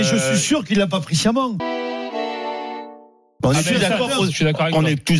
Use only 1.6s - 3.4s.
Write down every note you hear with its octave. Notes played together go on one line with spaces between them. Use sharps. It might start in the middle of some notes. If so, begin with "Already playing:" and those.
Already playing: B3 E4 G4
A#3 D4 F#4 A4 E5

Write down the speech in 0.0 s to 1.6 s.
mais je euh, suis sûr qu'il l'a pas pris sciemment.